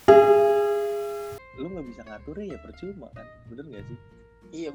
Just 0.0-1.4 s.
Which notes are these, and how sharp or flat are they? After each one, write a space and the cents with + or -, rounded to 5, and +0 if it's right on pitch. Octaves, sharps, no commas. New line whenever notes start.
G#4 -20 E5 +45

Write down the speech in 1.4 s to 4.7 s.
lu nggak bisa ngaturnya ya percuma kan. Bener nggak sih? Iya